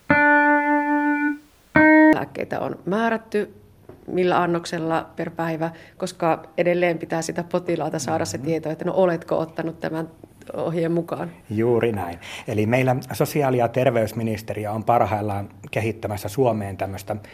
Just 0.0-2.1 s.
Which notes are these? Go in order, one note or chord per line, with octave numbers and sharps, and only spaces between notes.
D4
D#4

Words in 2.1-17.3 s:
lääkkeitä on määrätty, millä annoksella per päivä, koska edelleen pitää sitä potilaalta saada se mm-hmm. tieto, että no oletko ottanut tämän ohjeen mukaan. Juuri näin. Eli meillä sosiaali- ja terveysministeriö on parhaillaan kehittämässä Suomeen tämmöistä